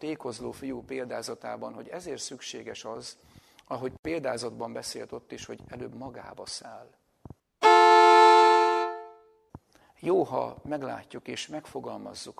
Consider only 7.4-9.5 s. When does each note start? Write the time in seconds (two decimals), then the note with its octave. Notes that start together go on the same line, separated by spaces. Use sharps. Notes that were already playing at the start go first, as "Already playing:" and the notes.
7.62 F4 A4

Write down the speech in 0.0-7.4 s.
tékozló fiú példázatában, hogy ezért szükséges az, ahogy példázatban beszélt ott is, hogy előbb magába száll.